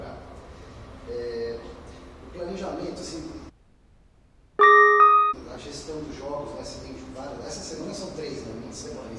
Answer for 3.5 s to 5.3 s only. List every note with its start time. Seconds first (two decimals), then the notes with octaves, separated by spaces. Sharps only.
4.59 G#4 D6 A#6
5.00 D#6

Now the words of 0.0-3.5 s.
é, o planejamento, assim,